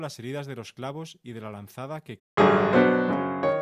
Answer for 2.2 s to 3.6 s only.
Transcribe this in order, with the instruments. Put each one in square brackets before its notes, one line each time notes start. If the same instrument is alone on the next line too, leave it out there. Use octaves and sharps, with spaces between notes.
[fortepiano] A1 G2 D3 F#3 G#4
B2 F#3 B3 D4 C5
F#2 C#3 F#3
D#3 C#5